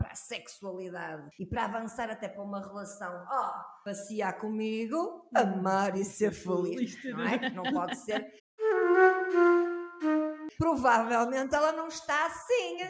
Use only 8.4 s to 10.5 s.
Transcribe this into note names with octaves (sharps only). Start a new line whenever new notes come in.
A4
F#4
F4
F#4
F4
D#4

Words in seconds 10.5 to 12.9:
Provavelmente ela não está assim.